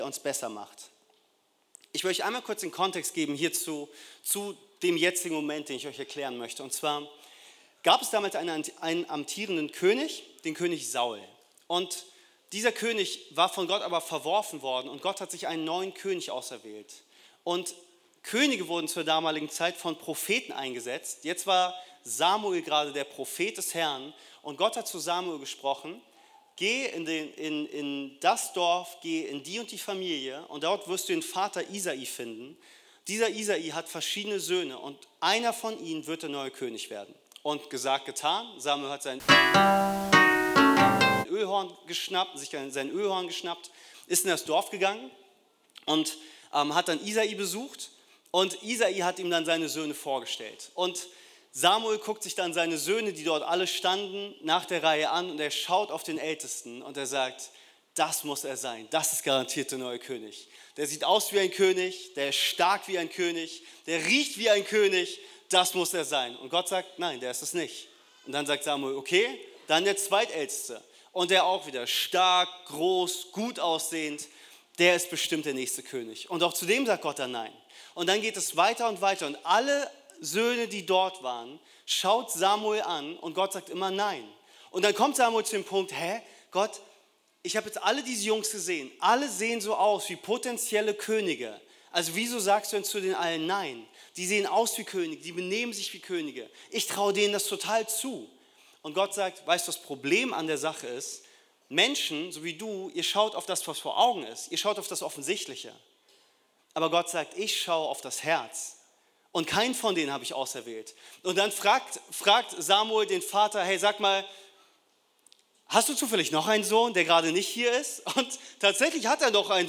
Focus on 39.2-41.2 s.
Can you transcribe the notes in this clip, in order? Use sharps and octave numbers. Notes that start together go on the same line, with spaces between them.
E4 F#4 G#4 D5 E5
G3
D#4 F#4
A3 C#4
A2 C3 G3
C5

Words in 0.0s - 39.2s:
uns besser macht. Ich euch einmal kurz den Kontext geben hierzu, zu dem jetzigen Moment, den ich euch erklären möchte. Und zwar gab es damals einen, einen amtierenden König, den König Saul. Und dieser König war von Gott aber verworfen worden und Gott hat sich einen neuen König auserwählt. Und Könige wurden zur damaligen Zeit von Propheten eingesetzt. Jetzt war Samuel gerade der Prophet des Herrn und Gott hat zu Samuel gesprochen, geh in, den, in, in das Dorf, geh in die und die Familie und dort wirst du den Vater Isai finden. Dieser Isai hat verschiedene Söhne und einer von ihnen wird der neue König werden. Und gesagt, getan. Samuel hat sein